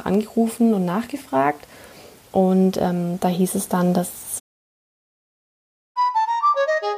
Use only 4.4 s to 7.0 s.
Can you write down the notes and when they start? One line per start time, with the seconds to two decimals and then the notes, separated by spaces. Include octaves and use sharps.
5.96 B5
6.14 A5
6.27 A#5
6.42 D6
6.55 C#5
6.67 D#5
6.82 G#4